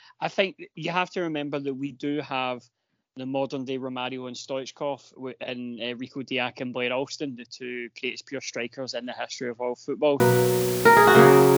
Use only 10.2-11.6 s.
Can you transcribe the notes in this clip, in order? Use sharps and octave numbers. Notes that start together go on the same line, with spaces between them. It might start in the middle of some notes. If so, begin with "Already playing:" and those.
Already playing: B2 F#3 A#3 B4
A#4
G#4
F#4
C#3 F#3 A#3 G#4